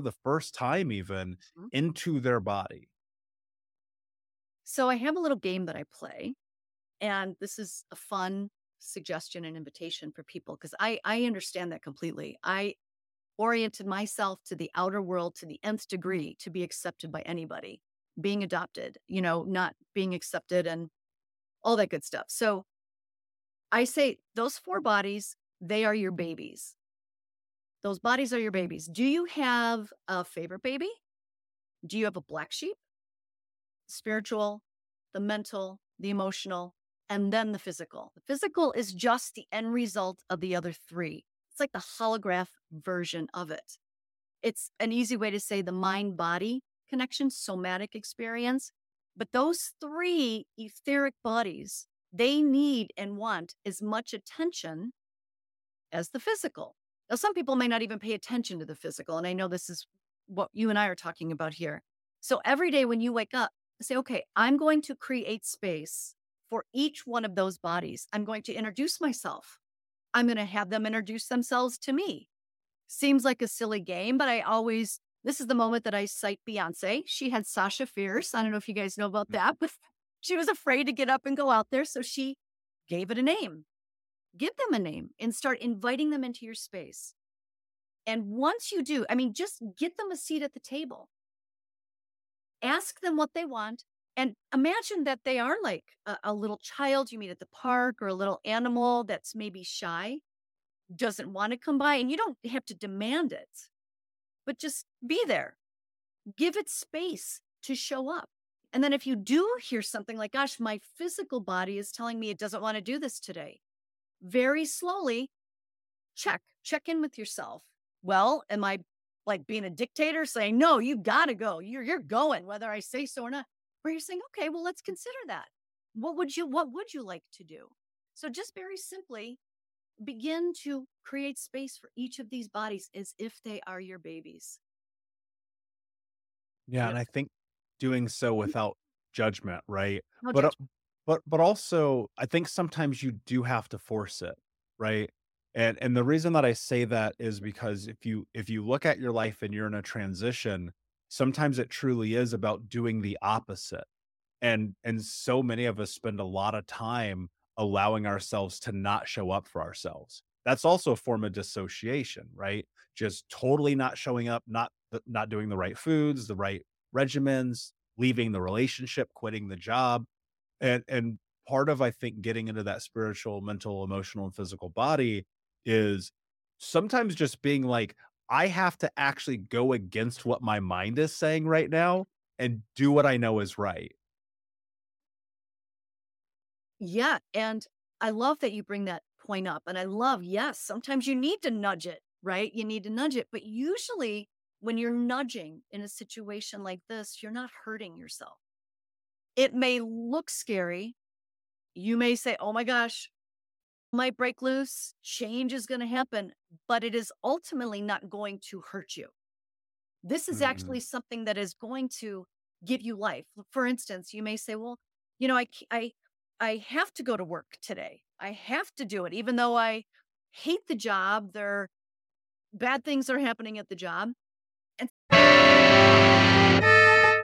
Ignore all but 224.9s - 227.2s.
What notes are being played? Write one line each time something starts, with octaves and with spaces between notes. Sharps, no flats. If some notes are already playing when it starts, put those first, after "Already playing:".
F2 G3 D4 C#5 E5
G#2 G4
A4 D#5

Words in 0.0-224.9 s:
the first time, even mm-hmm. into their body. So I have a little game that I play, and this is a fun suggestion and invitation for people because I I understand that completely. I oriented myself to the outer world to the nth degree to be accepted by anybody, being adopted, you know, not being accepted and all that good stuff. So I say those four bodies, they are your babies. Those bodies are your babies. Do you have a favorite baby? Do you have a black sheep? Spiritual, the mental, the emotional, and then the physical. The physical is just the end result of the other three. It's like the holograph version of it. It's an easy way to say the mind body connection, somatic experience. But those three etheric bodies, they need and want as much attention as the physical. Now, some people may not even pay attention to the physical. And I know this is what you and I are talking about here. So every day when you wake up, say, okay, I'm going to create space for each one of those bodies. I'm going to introduce myself. I'm going to have them introduce themselves to me. Seems like a silly game, but I always, this is the moment that I cite Beyonce. She had Sasha Fierce. I don't know if you guys know about mm. that, but she was afraid to get up and go out there. So she gave it a name give them a name and start inviting them into your space. And once you do, I mean, just get them a seat at the table. Ask them what they want and imagine that they are like a, a, little child you meet at the park or a little animal that's maybe shy, doesn't want to come by, and you don't have to demand it, but just be there. Give it space to show up. And then if you do hear something like, gosh, my physical body is telling me it doesn't want to do this today, very slowly check, check in with yourself. Well, am I like being a dictator saying, no, you gotta go. You're you're going, whether I say so or not. Or you're saying, okay, well, let's consider that. What would you what would you like to do? So just very simply begin to create space for each of these bodies as if they are your babies. Yeah, and I think doing so mm-hmm. without judgment, right? No but uh, judgment but but also I think sometimes you do have to force it, right? And and the reason that I say that is because if you if you look at your life and you're in a transition, sometimes it truly is about doing the opposite. And and so many of us spend a lot of time allowing ourselves to not show up for ourselves. That's also a form of dissociation, right? Just totally not showing up, not not doing the right foods, the right regimens, leaving the relationship, quitting the job and and part of i think getting into that spiritual mental emotional and physical body is sometimes just being like i have to actually go against what my mind is saying right now and do what i know is right. Yeah and i love that you bring that point up and i love yes sometimes you need to nudge it right? You need to nudge it but usually when you're nudging in a situation like this you're not hurting yourself it may look scary. You may say, oh my gosh, might break loose, change is going to happen, but it is ultimately not going to hurt you. This is mm-hmm. actually something that is going to give you life. For instance, you may say, well, you know, I, I, I have to go to work today. I have to do it, even though I hate the job. There, bad things are happening at the job, and